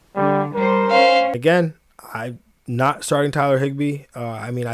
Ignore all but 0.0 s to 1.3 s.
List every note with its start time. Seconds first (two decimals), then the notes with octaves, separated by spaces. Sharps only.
0.16 D3 G3
0.55 G3 A#4 C5
0.91 C#4 C5 F5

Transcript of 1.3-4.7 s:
again, I'm not starting Tyler Higbee. Uh, I mean, I